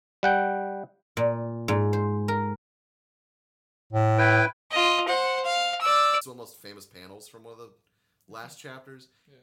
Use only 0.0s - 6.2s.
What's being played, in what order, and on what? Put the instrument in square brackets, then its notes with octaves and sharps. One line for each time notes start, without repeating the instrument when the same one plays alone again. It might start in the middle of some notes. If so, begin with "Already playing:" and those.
[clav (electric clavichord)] G3 F#5 G5
[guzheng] A#2
G#2
C5
A#4
[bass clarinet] A2
[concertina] E4 B4 G5
[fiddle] F4 D#5
C5 F#5
F5
D5 E6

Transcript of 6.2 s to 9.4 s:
is one of the most famous panels from one of the last mm-hmm. chapters Yeah.